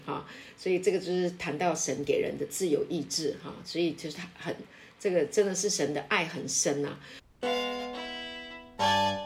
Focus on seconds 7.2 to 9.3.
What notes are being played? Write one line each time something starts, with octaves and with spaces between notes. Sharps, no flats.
G#3 B3 F5
E4
G2 D5 G#5 A5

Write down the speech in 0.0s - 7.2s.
哈，所以这个就是谈到神给人的自由意志。哈，所以就是他很这个真的是神的爱很深呐。